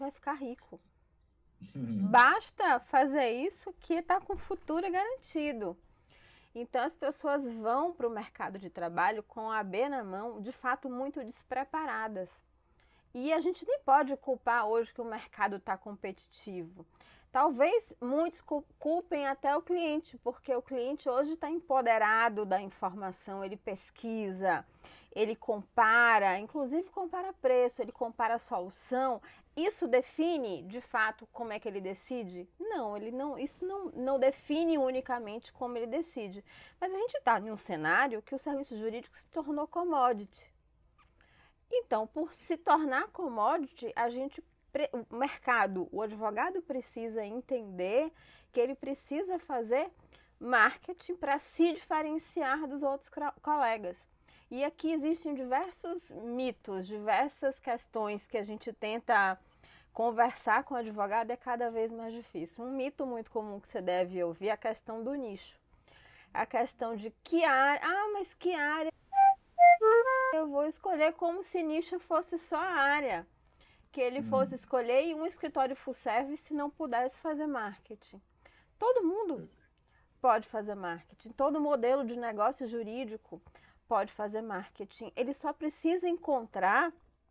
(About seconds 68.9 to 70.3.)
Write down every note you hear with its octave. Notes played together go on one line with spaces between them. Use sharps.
G5
F5
A4
A#4
C5